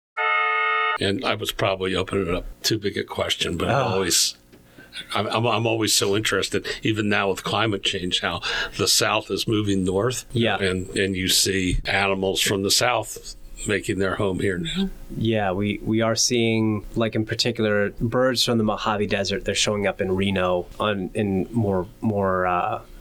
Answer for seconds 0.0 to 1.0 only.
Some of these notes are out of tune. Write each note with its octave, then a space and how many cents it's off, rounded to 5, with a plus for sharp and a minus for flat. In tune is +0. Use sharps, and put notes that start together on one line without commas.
A4 +0 D#5 +0 F#5 -40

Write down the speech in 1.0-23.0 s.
And I was probably opening up too big a question, but Oh. always. I'm, I'm, I'm always so interested, even now with climate change, how the South is moving north. Yeah. And, and you see animals from the South making their home here now. Yeah, we, we are seeing, like in particular, birds from the Mojave Desert. They're showing up in Reno on in more more uh,